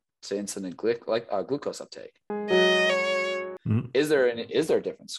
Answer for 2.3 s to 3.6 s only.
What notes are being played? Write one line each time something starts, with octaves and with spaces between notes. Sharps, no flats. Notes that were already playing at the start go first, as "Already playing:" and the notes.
Already playing: G#3 G#4
F#3 F#4 D#5
C#5